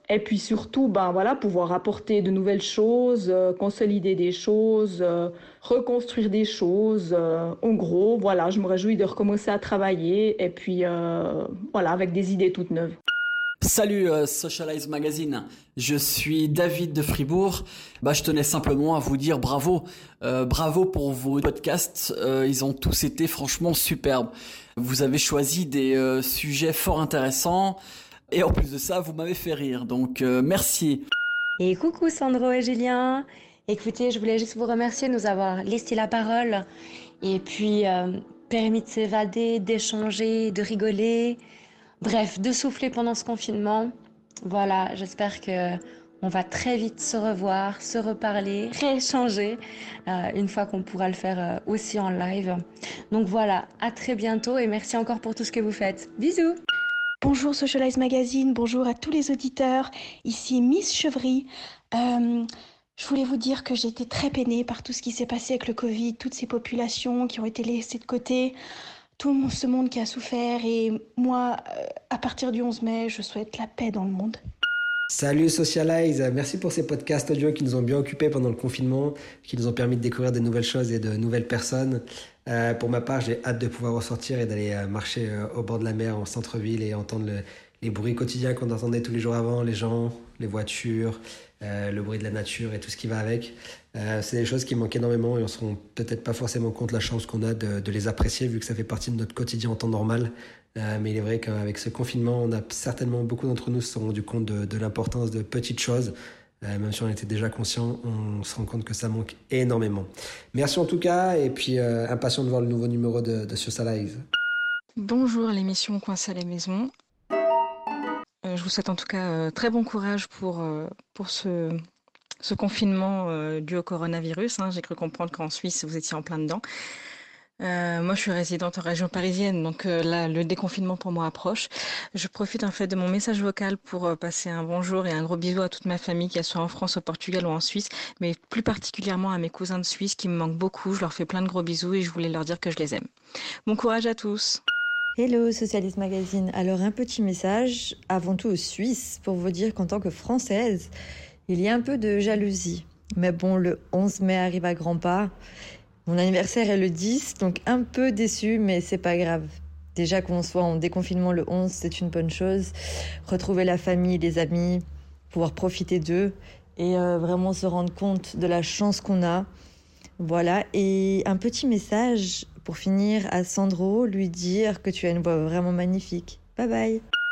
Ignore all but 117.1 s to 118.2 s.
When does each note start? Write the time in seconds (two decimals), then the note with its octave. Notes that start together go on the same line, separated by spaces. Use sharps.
117.30 D#4 G4 C#5 E5
117.50 A#5
117.87 D4 A5
118.03 D#4 B4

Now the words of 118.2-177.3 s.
Je vous souhaite en tout cas très bon courage pour, pour ce ce confinement euh, dû au coronavirus. Hein, J'ai cru comprendre qu'en Suisse, vous étiez en plein dedans. Euh, moi, je suis résidente en région parisienne, donc euh, là, le déconfinement pour moi approche. Je profite en fait de mon message vocal pour passer un bonjour et un gros bisou à toute ma famille, qu'elle soit en France, au Portugal ou en Suisse, mais plus particulièrement à mes cousins de Suisse qui me manquent beaucoup. Je leur fais plein de gros bisous et je voulais leur dire que je les aime. Bon courage à tous. Hello Socialist Magazine. Alors un petit message avant tout aux Suisses pour vous dire qu'en tant que Française, il y a un peu de jalousie. Mais bon, le 11 mai arrive à grands pas. Mon anniversaire est le 10, donc un peu déçu, mais c'est pas grave. Déjà qu'on soit en déconfinement le 11, c'est une bonne chose. Retrouver la famille, les amis, pouvoir profiter d'eux et euh, vraiment se rendre compte de la chance qu'on a. Voilà, et un petit message pour finir à Sandro, lui dire que tu as une voix vraiment magnifique. Bye bye.